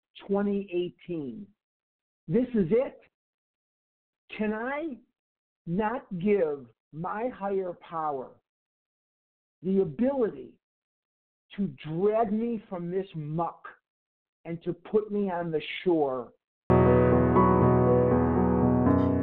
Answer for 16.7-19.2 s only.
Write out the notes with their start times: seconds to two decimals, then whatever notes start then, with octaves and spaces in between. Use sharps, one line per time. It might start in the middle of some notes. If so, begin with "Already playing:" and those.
Already playing: E2 B2 F#3
16.86 B3
17.12 E2
17.36 F#3 B5 C#6
17.62 B2
17.87 B3
18.11 E2
18.36 F#3
18.62 B2
18.86 F#2